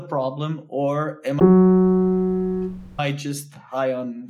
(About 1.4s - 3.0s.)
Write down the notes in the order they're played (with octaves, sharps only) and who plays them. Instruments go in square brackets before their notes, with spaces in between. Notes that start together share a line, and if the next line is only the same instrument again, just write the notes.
[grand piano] F#3